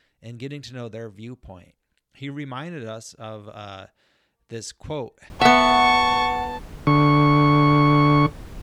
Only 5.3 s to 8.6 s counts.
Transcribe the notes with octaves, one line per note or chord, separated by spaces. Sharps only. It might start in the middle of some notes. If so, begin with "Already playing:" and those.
B3 E5 F#5 A5 C#6 C#7
D3 C#6